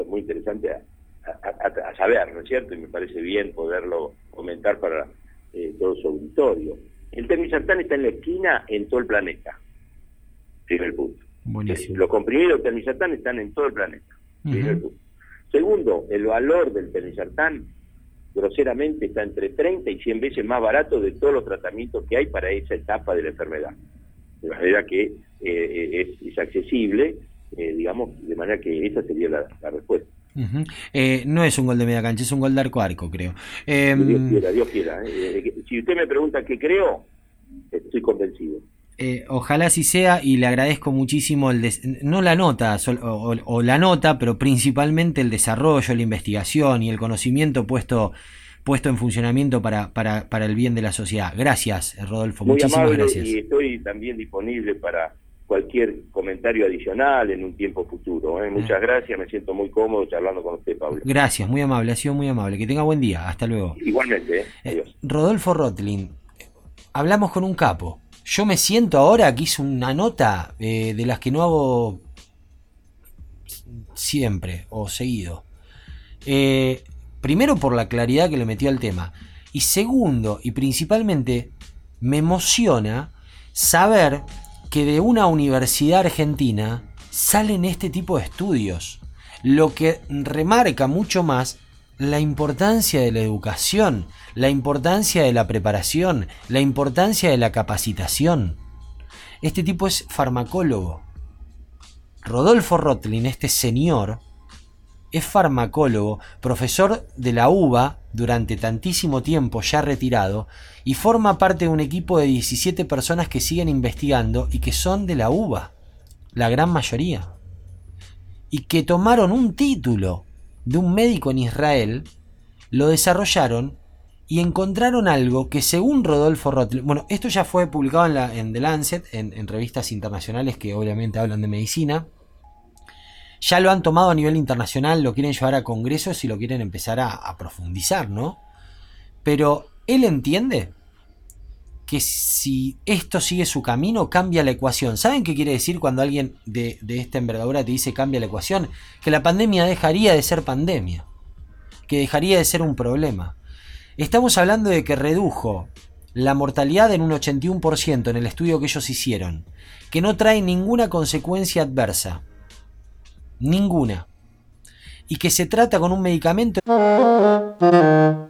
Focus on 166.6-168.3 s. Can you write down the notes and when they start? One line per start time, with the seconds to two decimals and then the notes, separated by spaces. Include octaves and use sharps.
166.68 A#3
166.78 G#3
166.98 C4
167.03 A#3
167.19 G3
167.23 G#3
167.62 F3
167.72 F3
167.81 D#3